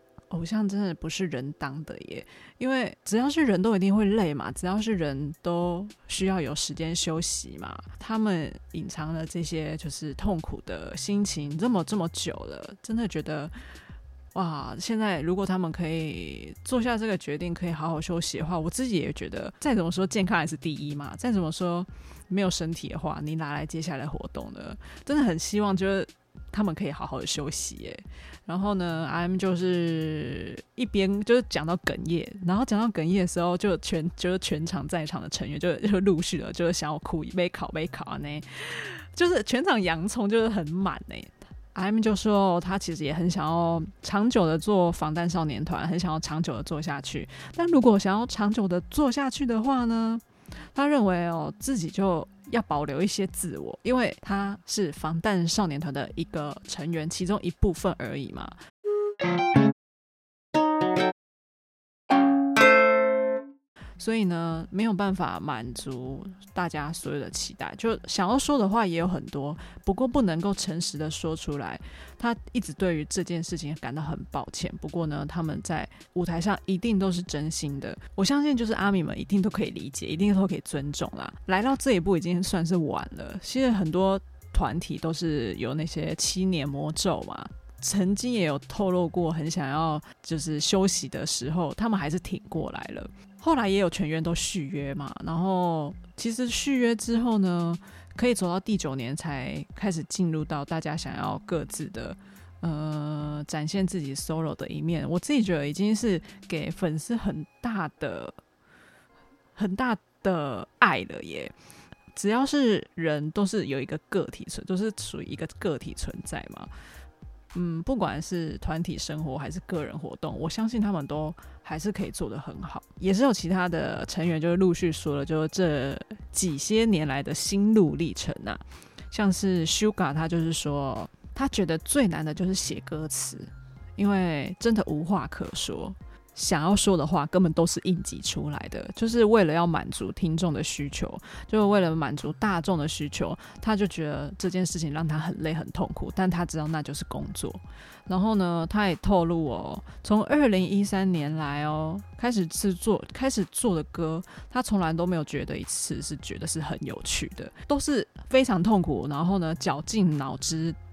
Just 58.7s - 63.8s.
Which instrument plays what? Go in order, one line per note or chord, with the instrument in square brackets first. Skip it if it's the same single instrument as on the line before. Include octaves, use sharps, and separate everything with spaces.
[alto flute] G#4
[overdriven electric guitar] F3 C#5 [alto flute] F4
[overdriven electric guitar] G5
[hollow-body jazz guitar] C#3 [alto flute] G#3 [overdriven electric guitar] A3
[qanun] D#4 C#5
F#3
F#3 A4 G5
[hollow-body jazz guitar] C#4 F5 G5
[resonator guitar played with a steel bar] A3 C5